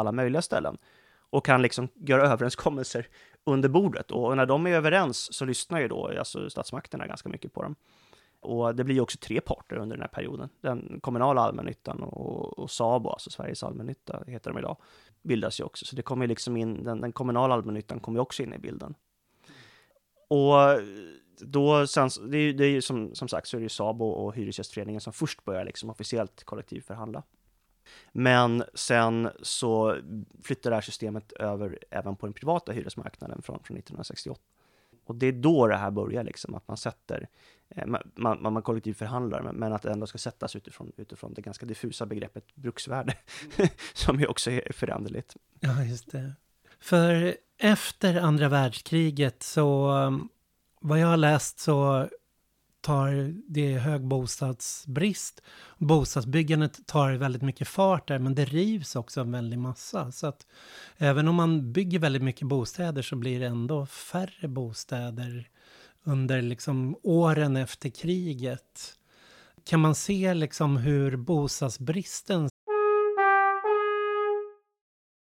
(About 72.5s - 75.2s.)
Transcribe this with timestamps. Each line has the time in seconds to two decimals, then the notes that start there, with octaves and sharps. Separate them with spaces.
72.69 G#4
73.18 G4
73.66 G#4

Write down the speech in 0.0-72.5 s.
alla möjliga ställen och kan liksom göra överenskommelser under bordet. Och när de är överens så lyssnar ju då alltså statsmakterna ganska mycket på dem. Och det blir ju också tre parter under den här perioden. Den kommunala allmännyttan och, och SABO, alltså Sveriges allmännytta heter de idag, bildas ju också. Så det kommer liksom in, den, den kommunala allmännyttan kommer ju också in i bilden. Och då sen, det är, det är ju som, som sagt så är det ju SABO och Hyresgästföreningen som först börjar liksom officiellt kollektivförhandla. Men sen så flyttar det här systemet över även på den privata hyresmarknaden från, från 1968. Och det är då det här börjar, liksom, att man sätter, eh, man, man, man kollektivförhandlar, men att det ändå ska sättas utifrån, utifrån det ganska diffusa begreppet bruksvärde, som ju också är föränderligt. Ja, just det. För efter andra världskriget så vad jag har läst så tar det hög bostadsbrist. Bostadsbyggandet tar väldigt mycket fart där, men det rivs också en väldig massa. Så att även om man bygger väldigt mycket bostäder så blir det ändå färre bostäder under liksom åren efter kriget. Kan man se liksom hur bostadsbristen